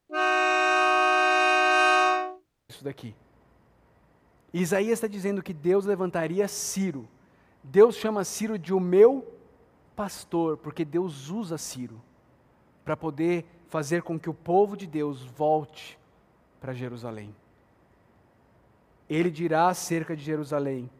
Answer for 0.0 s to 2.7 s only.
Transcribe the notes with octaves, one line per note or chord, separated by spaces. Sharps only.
D#4 F#4